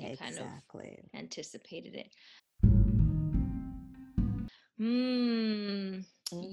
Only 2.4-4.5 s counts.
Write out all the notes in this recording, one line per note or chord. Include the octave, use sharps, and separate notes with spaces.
G1 A2
D#3
C4
B3